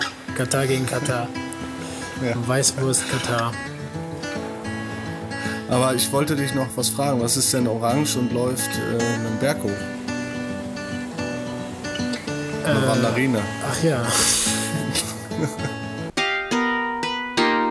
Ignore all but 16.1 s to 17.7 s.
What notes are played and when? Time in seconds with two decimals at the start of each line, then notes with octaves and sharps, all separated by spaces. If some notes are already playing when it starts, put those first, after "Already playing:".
16.17 G4 D#5 F5
16.51 B3 A#4
17.03 B4
17.37 A#3 D#4 F4 G4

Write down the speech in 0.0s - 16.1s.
Katar gegen Katar. ja. Weißwurst Katar. Aber ich wollte dich noch was fragen. Was ist denn orange und läuft äh, einen Berg hoch? Eine äh, Wanderine. Ach ja.